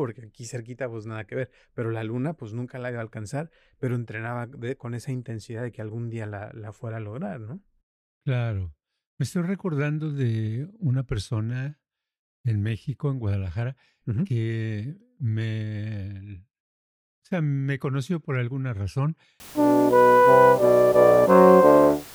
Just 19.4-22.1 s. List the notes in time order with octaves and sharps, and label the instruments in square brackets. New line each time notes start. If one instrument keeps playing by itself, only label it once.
[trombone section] B1 B2 [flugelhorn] D4
[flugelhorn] B4
[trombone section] C2 C3
[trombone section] B1 B2 [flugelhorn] D5
[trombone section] B1 B2 [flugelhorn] D5
[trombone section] F#2 F#3 [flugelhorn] C5
[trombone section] D2 D3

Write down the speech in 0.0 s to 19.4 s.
Porque aquí cerquita pues nada que ver, pero la luna pues nunca la iba a alcanzar, pero entrenaba con esa intensidad de que algún día la, la fuera a lograr, ¿no? Claro. Me estoy recordando de una persona en México, en Guadalajara, que me, o sea, me conoció por alguna razón,